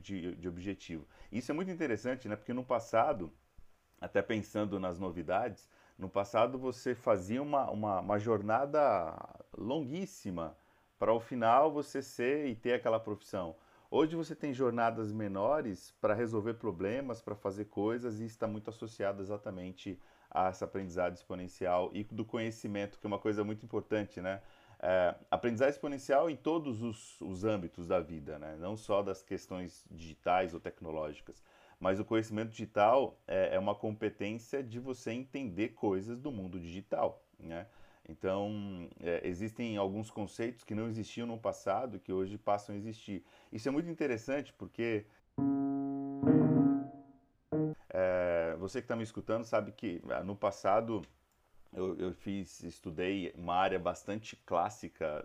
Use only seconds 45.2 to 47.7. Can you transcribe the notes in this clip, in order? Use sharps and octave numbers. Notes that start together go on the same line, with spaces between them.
C#3
C#3
C3 D#3
C3 D#3
C#3
D#3